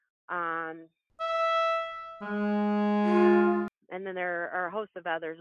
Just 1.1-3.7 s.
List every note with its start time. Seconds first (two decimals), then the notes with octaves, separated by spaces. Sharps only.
1.20 E5
2.22 G#3
3.04 F4